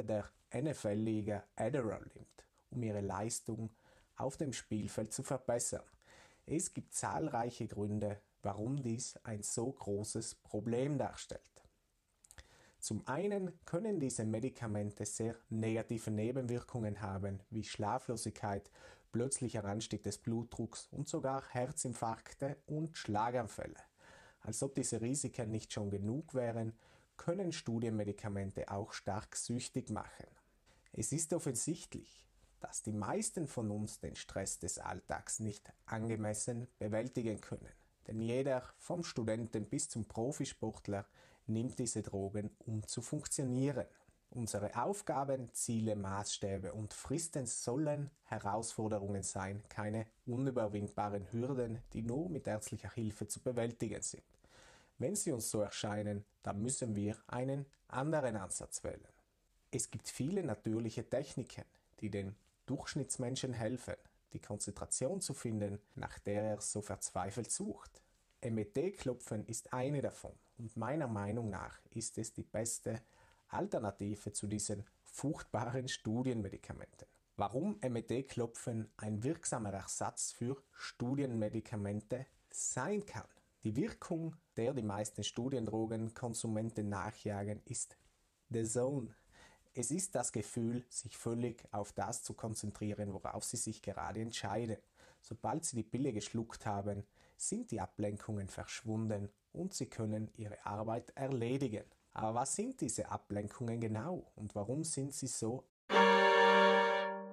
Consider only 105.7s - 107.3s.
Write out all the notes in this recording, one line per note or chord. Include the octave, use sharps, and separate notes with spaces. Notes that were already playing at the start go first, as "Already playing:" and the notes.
G3 A#4 C#5 D5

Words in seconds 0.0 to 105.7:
der NFL-Liga Adderall nimmt, um ihre Leistung auf dem Spielfeld zu verbessern. Es gibt zahlreiche Gründe, warum dies ein so großes Problem darstellt. Zum einen können diese Medikamente sehr negative Nebenwirkungen haben, wie Schlaflosigkeit, plötzlicher Anstieg des Blutdrucks und sogar Herzinfarkte und Schlaganfälle. Als ob diese Risiken nicht schon genug wären, können Studienmedikamente auch stark süchtig machen. Es ist offensichtlich, dass die meisten von uns den Stress des Alltags nicht angemessen bewältigen können. Denn jeder, vom Studenten bis zum Profisportler, nimmt diese Drogen, um zu funktionieren. Unsere Aufgaben, Ziele, Maßstäbe und Fristen sollen Herausforderungen sein, keine unüberwindbaren Hürden, die nur mit ärztlicher Hilfe zu bewältigen sind. Wenn sie uns so erscheinen, dann müssen wir einen anderen Ansatz wählen. Es gibt viele natürliche Techniken, die den Durchschnittsmenschen helfen, die Konzentration zu finden, nach der er so verzweifelt sucht. MET-Klopfen ist eine davon und meiner Meinung nach ist es die beste Alternative zu diesen furchtbaren Studienmedikamenten. Warum MET-Klopfen ein wirksamer Ersatz für Studienmedikamente sein kann. Die Wirkung, der die meisten Studiendrogenkonsumenten nachjagen, ist The Zone. Es ist das Gefühl, sich völlig auf das zu konzentrieren, worauf sie sich gerade entscheiden. Sobald sie die Pille geschluckt haben, sind die Ablenkungen verschwunden und sie können ihre Arbeit erledigen. Aber was sind diese Ablenkungen genau und warum sind sie so